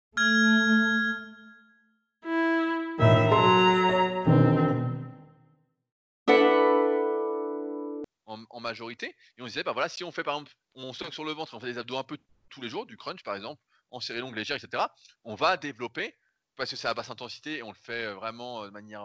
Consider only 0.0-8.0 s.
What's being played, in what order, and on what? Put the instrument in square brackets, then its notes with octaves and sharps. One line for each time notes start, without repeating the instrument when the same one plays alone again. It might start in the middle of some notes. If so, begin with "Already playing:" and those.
[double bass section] A3 [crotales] F6 G#6
[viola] E4
[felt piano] E1 A2 [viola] D#3 E5
[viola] F#3 A#5 [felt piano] A4 C6
[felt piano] C#5
[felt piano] E1 D#3 B4 [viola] C4
[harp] D4 E4 A4 B4 F#5